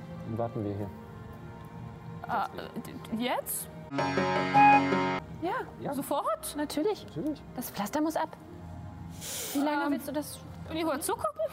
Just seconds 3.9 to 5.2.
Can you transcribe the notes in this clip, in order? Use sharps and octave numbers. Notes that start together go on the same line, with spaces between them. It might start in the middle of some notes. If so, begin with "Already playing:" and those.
Already playing: C#3
F#2
F#3
F#2
C#3 G#5
F#2
F#3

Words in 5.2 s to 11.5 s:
Ja, Ja. Sofort? natürlich. Natürlich. Das Pflaster muss ab. Wie lange Ähm, willst du das? Und ihr wollt zugucken?